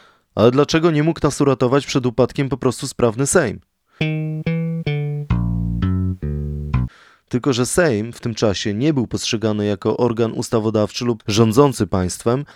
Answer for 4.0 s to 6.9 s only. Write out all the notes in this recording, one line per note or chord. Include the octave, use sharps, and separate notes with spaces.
D#3
E3
D3
A#1
F#2
D2
B1